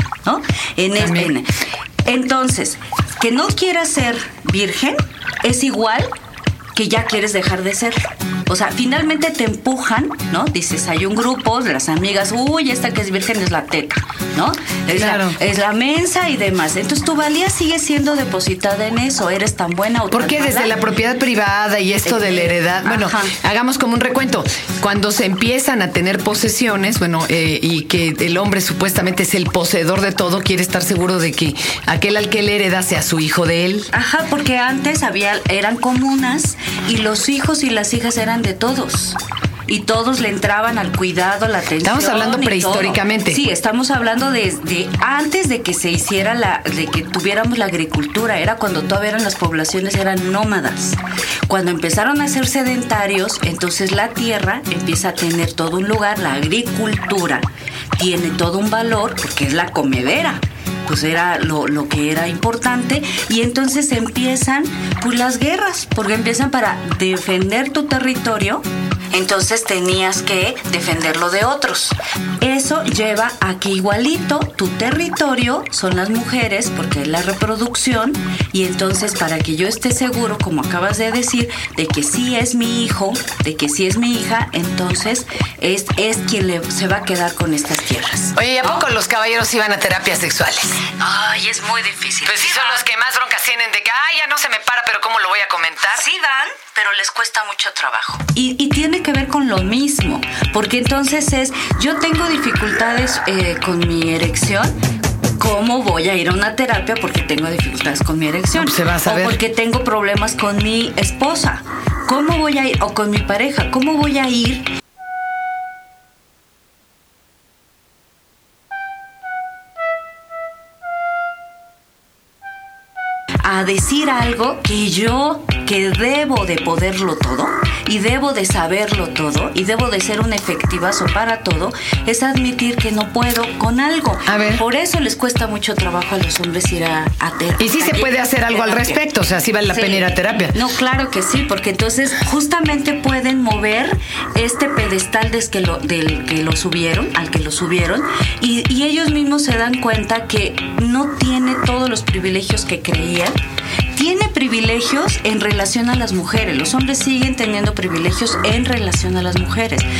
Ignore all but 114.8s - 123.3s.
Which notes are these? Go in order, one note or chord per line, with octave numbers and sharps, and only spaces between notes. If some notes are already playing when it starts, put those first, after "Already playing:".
F#5
G5
F#5
E5
E5
F5
G5
F#5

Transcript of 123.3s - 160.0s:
a decir algo que yo, que debo de poderlo todo y debo de saberlo todo y debo de ser un efectivazo para todo? Es admitir que no puedo con algo. A ver. Por eso les cuesta mucho trabajo a los hombres ir a, a terapia. Y sí se puede hacer algo al respecto, o sea, sí vale la pena ir a terapia. No, claro que sí, porque entonces justamente pueden mover este pedestal des que lo- del que lo subieron, al que lo subieron, y, y ellos mismos se dan cuenta que no tiene todos los privilegios que creían. Tiene privilegios en relación a las mujeres. Los hombres siguen teniendo privilegios en relación a las mujeres,